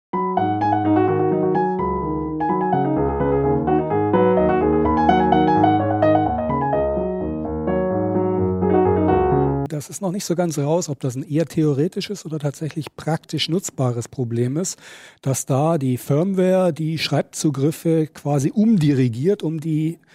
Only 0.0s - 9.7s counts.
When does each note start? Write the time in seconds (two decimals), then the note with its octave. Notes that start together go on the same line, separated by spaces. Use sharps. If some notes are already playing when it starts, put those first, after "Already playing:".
0.13 F#3 B5
0.37 G#2 F#5
0.60 G#2 G#5
0.72 F#5
0.84 G#2 D#4
0.96 F#4
1.08 D#3 F#4
1.19 F#4
1.31 F#3 D#4
1.43 F#4
1.55 F#3 G#5
1.78 C#2 B5
2.02 D#3
2.25 D#3
2.40 G#5
2.49 F#3 B5
2.61 G#5
2.72 C#3 F#5
2.84 D#4
2.96 C#2 G#4
3.09 G#4
3.20 C#3 B4
3.32 G#4
3.43 D#2 G#4
3.67 D#3 F#4
3.78 D#4
3.90 G#2 G#4
4.13 F#3 B4
4.37 D#2 D#5
4.49 F#4
4.61 D#2 G#4
4.72 G#4
4.84 D#2 B5
4.97 G#5
5.09 F#3 F#5
5.20 G#5
5.31 D#3 F#5
5.47 G#5
5.55 G#2
5.64 F#5
5.79 G#2 C#5
5.90 F#5
6.02 D#3 D#5
6.15 F#5
6.25 D#2 F#5
6.38 D#5
6.49 C#3 B5
6.61 G#5
6.73 C#2 D#5
6.97 F#3
7.20 D#2
7.44 D#2
7.67 F#3 C#5
7.90 G#2
8.15 F#3
8.38 F#2
8.62 F#3 G#4
8.70 D#4
8.74 F#4
8.85 F#2 G#4
8.96 D#4
9.08 C#2 F#4
9.32 C#3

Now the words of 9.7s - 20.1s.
das ist noch nicht so ganz raus, ob das ein eher theoretisches oder tatsächlich praktisch nutzbares Problem ist, dass da die Firmware die Schreibzugriffe quasi umdirigiert, um die